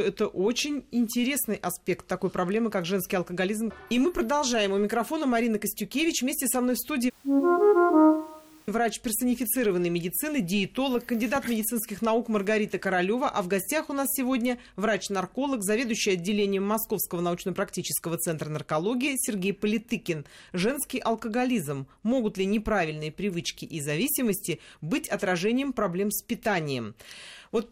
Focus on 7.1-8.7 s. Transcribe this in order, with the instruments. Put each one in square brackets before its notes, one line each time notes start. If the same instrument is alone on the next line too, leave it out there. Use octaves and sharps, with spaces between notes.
[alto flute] C#4
F4
G#4
F4
D#4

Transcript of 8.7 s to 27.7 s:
врач персонифицированной медицины, диетолог, кандидат медицинских наук Маргарита Королева. А в гостях у нас сегодня врач-нарколог, заведующий отделением Московского научно-практического центра наркологии Сергей Политыкин. Женский алкоголизм. Могут ли неправильные привычки и зависимости быть отражением проблем с питанием? Вот